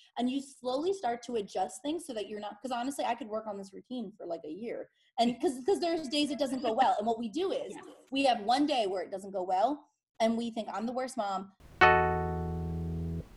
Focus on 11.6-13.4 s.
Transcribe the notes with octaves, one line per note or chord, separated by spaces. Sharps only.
E2 F#4 A4 D#5